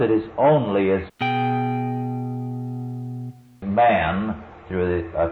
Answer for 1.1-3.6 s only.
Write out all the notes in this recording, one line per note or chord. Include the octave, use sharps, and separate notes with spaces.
B2 G#4 G5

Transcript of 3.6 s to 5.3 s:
man, through the